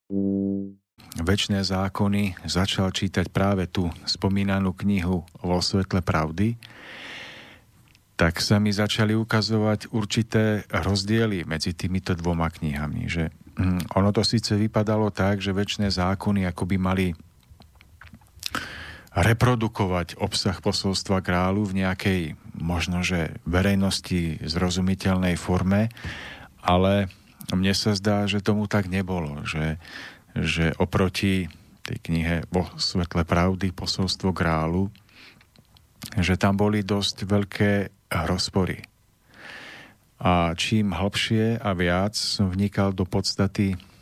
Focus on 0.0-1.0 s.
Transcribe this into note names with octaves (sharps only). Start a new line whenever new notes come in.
G2